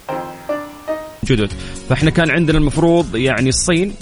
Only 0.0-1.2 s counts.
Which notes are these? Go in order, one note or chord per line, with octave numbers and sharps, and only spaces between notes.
F2 D#3 C4 C5
D4 D5
D#4 D#5